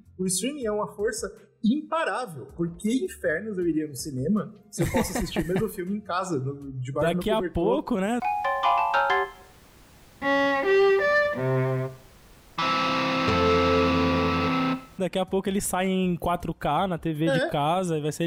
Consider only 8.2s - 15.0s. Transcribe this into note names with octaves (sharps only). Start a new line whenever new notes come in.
F#5 G#5
C#5 G5 C6 A6
F5 G5 G#5 B5 C6 D6
A5
C#5 G#5 A#5 E6 F6 G6
G4 F#5 C6 G#6 A6 C7
C#4
G4
D5
C3
E3 C4
F2 A3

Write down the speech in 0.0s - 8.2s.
O streaming é uma força imparável. Por que infernos eu iria no cinema se eu posso assistir o mesmo filme em casa, no, debaixo Daqui a pouco, né?